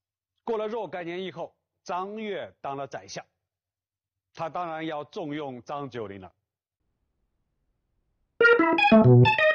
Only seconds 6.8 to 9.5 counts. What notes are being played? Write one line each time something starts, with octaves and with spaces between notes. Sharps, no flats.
A#4
E4
G#5
A3
B2
A5
D#5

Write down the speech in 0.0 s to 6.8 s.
过了若干年以后，张悦当了宰相，他当然要重用张九龄了。